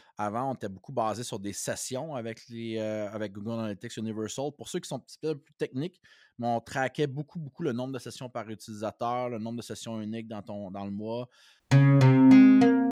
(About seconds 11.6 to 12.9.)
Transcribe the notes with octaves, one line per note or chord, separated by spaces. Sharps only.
C#3
C3
G#3
A#3